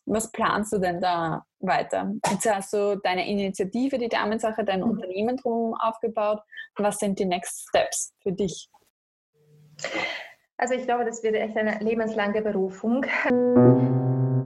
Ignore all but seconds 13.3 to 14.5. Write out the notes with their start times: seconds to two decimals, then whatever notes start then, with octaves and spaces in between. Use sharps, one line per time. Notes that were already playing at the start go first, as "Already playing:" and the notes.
Already playing: B3
13.56 B2
13.65 C3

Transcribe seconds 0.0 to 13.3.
Was planst du denn da weiter? Jetzt hast du deine Initiative, die Damensache, dein mhm. Unternehmen drum aufgebaut. Was sind die Next Steps für dich? Also ich glaube, das wird echt eine lebenslange Berufung,